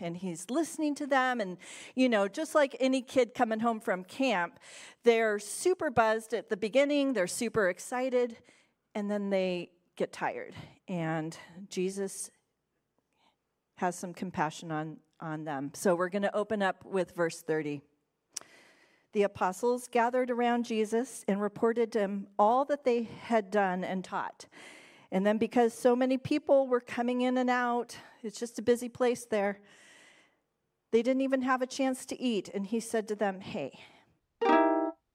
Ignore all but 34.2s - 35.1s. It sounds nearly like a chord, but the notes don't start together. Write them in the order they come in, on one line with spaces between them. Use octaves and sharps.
A#4 G4 D#4 E4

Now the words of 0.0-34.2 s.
And he's listening to them. And, you know, just like any kid coming home from camp, they're super buzzed at the beginning, they're super excited, and then they get tired. And Jesus has some compassion on, on them. So we're going to open up with verse 30 the apostles gathered around Jesus and reported to him all that they had done and taught. And then, because so many people were coming in and out, it's just a busy place there, they didn't even have a chance to eat. And he said to them, Hey,